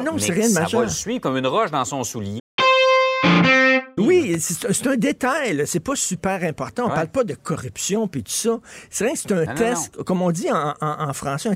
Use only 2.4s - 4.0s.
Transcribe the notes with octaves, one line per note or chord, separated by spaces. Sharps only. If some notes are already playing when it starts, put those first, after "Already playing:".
C5
D3 F3
C4